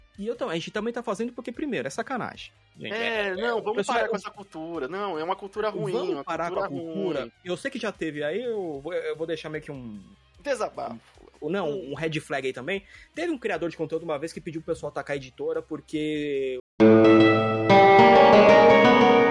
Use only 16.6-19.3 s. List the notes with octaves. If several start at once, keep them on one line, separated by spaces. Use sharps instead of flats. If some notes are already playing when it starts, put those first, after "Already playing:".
A2
E5
E5
G3
A#3
C#4
G#3
A#4
C#5
B3
A#4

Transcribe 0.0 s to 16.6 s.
E eu, a gente também tá fazendo porque, primeiro, é sacanagem. Gente, É, não, o vamos parar com essa cultura. Não, é uma cultura ruim. Vamos parar com a cultura cultura. ruim. Eu sei que já teve aí, eu vou, eu vou deixar meio que um. Desabafo. Não, um red flag aí também. Teve um criador de conteúdo uma vez que pediu pro pessoal atacar a editora porque